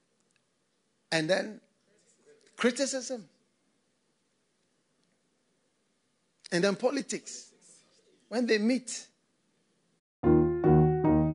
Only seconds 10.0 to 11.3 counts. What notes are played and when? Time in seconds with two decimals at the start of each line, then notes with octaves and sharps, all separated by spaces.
10.23 D#2 D#3 F4
10.64 D#2 D#3 F#4
11.04 D#2 D#3 D#4